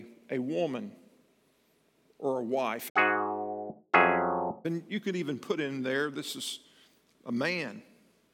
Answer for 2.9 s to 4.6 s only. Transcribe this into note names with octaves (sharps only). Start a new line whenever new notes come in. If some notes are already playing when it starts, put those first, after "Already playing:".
G#2 F#4 G#4 F#5
F2 F#3 C#4 G#4 E5